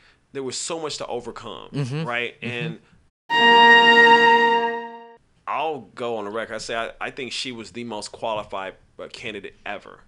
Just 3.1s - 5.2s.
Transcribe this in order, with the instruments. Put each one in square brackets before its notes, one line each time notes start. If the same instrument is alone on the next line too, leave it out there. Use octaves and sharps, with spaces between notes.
[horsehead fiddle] A#3 A#5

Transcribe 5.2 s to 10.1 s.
I'll go on the record. I say I, I think she was the most qualified uh, candidate ever.